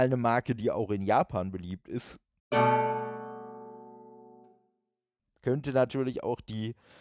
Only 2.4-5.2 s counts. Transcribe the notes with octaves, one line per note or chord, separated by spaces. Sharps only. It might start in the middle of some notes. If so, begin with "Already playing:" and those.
B2 G3 A3 F#4 A4 D5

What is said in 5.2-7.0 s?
könnte natürlich auch die